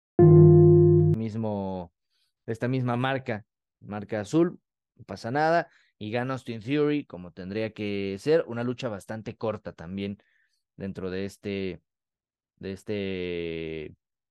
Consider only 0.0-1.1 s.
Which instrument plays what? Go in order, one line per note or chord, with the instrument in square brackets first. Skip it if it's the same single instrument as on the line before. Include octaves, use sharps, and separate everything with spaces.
[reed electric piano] G2 D#3 F4